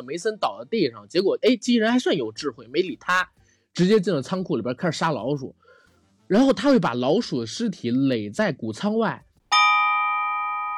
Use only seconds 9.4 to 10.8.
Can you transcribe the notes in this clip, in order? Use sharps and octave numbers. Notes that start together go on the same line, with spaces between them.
G#5 B5 D#6 A#6 D7 G7